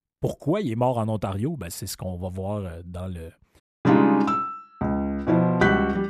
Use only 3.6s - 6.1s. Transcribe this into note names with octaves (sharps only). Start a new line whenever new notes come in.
C#3 G3 G#3 D4 D#4 F4
E6
C#2
B2 F3 E4 C5
C#2 G3 F#4 F#6 G6 B6
G3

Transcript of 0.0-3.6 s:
Pourquoi il est mort en Ontario? Ben, c'est ce qu'on va voir euh, dans le,